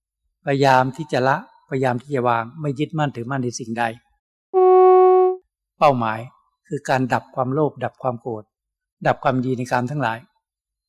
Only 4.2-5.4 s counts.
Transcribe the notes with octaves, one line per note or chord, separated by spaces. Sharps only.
F#4